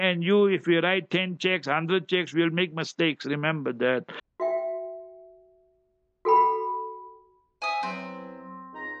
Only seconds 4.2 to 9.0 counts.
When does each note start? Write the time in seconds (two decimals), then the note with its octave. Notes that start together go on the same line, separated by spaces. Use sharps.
4.40 F#4 E5 G5
6.25 F#4 A4 G5 B5
7.62 C5 E5 G#5 D#6
7.83 E2 F#3 C4
8.73 C#2 D#4 A#5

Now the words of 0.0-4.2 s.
and you, if we write 10 checks, 100 checks, we'll make mistakes. Remember that.